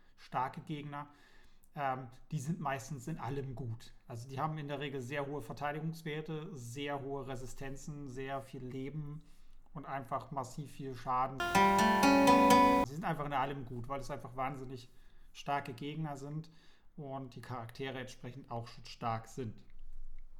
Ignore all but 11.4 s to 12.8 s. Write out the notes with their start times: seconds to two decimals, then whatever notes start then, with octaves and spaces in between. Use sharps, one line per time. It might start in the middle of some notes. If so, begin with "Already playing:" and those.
Already playing: F4
11.55 G3
11.78 A3
12.03 C#4
12.27 B3
12.50 B3